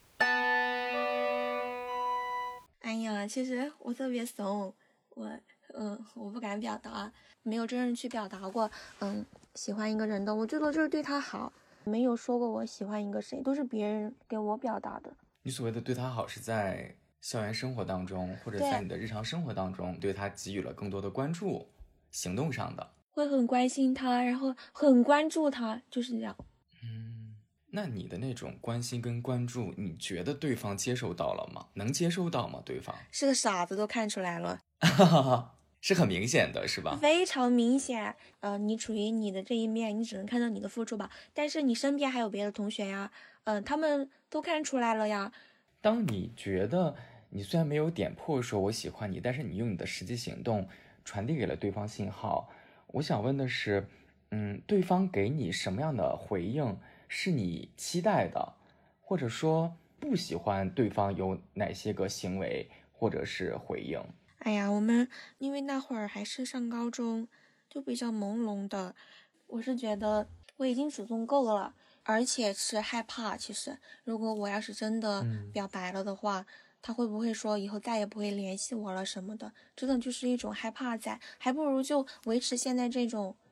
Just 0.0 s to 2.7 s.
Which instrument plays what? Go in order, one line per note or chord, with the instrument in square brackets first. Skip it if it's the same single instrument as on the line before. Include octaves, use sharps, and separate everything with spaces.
[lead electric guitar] B4 F#5 [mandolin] A5
[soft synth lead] D5
B5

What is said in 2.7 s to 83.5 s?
哎呀，其实我特别怂，我嗯，我不敢表达，没有真正去表达过。嗯，喜欢一个人的，我最多就是对他好，没有说过我喜欢一个谁，都是别人给我表达的。你所谓的对他好，是在校园生活当中，或者在你的日常生活当中，对他给予了更多的关注，行动上的，会很关心他，然后很关注他，就是这样。嗯那你的那种关心跟关注，你觉得对方接受到了吗？能接受到吗？对方是个傻子都看出来了，是很明显的，是吧？非常明显。呃，你处于你的这一面，你只能看到你的付出吧。但是你身边还有别的同学呀，嗯，他们都看出来了呀。当你觉得你虽然没有点破说我喜欢你，但是你用你的实际行动传递给了对方信号。我想问的是，嗯，对方给你什么样的回应？是你期待的，或者说不喜欢对方有哪些个行为或者是回应？哎呀，我们因为那会儿还是上高中，就比较朦胧的。我是觉得我已经主动够了，而且是害怕。其实，如果我要是真的表白了的话，他会不会说以后再也不会联系我了什么的？真的就是一种害怕在，还不如就维持现在这种。